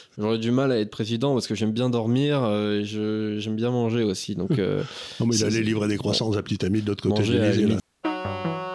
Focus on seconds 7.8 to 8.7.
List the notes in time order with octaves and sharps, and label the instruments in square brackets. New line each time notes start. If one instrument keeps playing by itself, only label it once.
[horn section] F#3 [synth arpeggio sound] D#4
[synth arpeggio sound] G2
E3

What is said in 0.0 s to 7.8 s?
j'aurais du mal à être président parce que j'aime bien dormir euh, et je- j'aime bien manger aussi. Donc, euh, Non, mais il allait livrer des croissants aux petits amis de l'autre côté de à